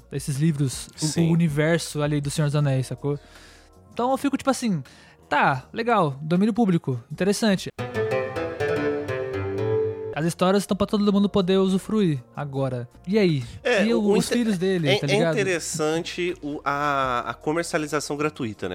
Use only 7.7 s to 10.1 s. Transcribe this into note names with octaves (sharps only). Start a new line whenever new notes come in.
B2 B3
A2 A3
C3 C4
E2 E3
D3
E3
D2 D3
C3
G2
A2